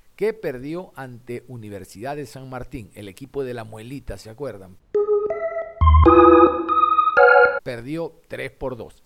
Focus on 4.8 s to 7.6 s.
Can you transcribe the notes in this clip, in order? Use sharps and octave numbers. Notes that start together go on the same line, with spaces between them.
G#4
E5
D#2 C6
E4 F4 B4 G#5 D#6
D#6
B4 C#5 F#5 G#5 F6